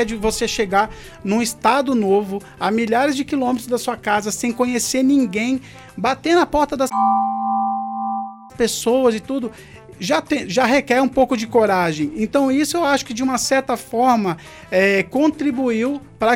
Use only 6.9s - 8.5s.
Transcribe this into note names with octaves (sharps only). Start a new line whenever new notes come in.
A3 G5 B5 C6 D6